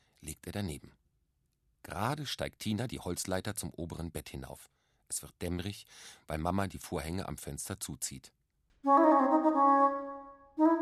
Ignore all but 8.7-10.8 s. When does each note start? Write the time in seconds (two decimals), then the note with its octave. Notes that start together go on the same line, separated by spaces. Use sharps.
8.84 C#4
8.97 E4
9.03 D#4
9.11 C#4
9.19 C4
9.30 D#4
9.42 D#4
9.53 C#4
10.57 D#4
10.65 E4